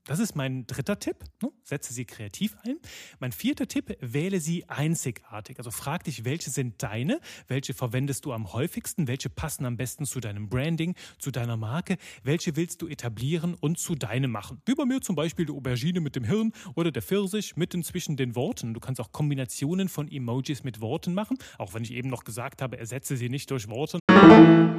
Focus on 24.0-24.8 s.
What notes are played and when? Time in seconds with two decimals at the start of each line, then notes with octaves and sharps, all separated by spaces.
24.09 F#3
24.16 G3
24.23 E3
24.30 A3
24.37 E3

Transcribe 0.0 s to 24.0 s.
Das ist mein dritter Tipp. Ne? Setze sie kreativ ein. Mein vierter Tipp, wähle sie einzigartig. Also frag dich, welche sind deine, welche verwendest du am häufigsten, welche passen am besten zu deinem Branding, zu deiner Marke, welche willst du etablieren und zu deinem machen. Wie bei mir zum Beispiel die Aubergine mit dem Hirn oder der Pfirsich mitten zwischen den Worten. Du kannst auch Kombinationen von Emojis mit Worten machen, auch wenn ich eben noch gesagt habe, ersetze sie nicht durch Worte.